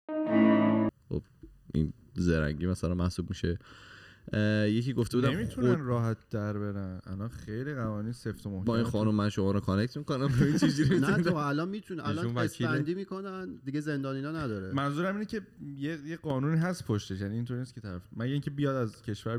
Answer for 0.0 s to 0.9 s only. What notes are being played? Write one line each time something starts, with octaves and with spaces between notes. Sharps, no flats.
D#4
A2 E3 A3 C#4 D#4 E4
D#4
D4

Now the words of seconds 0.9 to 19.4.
خب این زرنگی مثلا محسوب میشه. یکی گفته بودم نمی‌تونن خود راحت در برن. الان خیلی قوانین سفت و محکم با این خانم من شما رو connect می‌کنم. ببین چجوری نه تو الان می‌تونه الان. قسط‌بندی می‌کنن دیگه زندان اینا نداره. منظورم اینه که یه, یه قانونی هست پشتش یعنی اینطوری نیست که طرف مگه اینکه بیاد از کشور